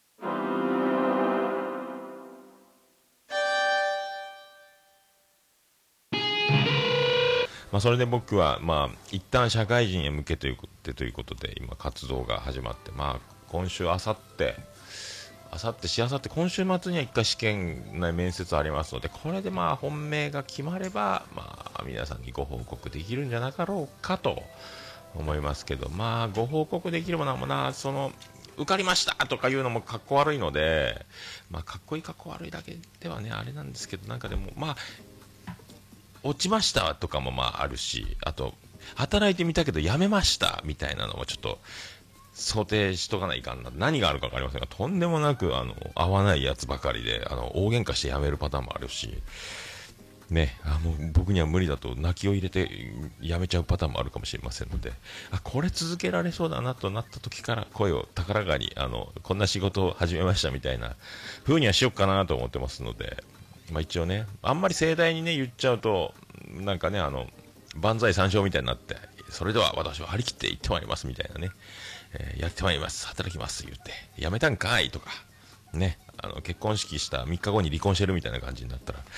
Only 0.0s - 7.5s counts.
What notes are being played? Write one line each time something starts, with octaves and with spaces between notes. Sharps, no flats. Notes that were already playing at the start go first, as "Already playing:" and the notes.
E3 G3 B3 C4 D#4 F4
D5 G5
G#4
C#2 C#3
A#4 B4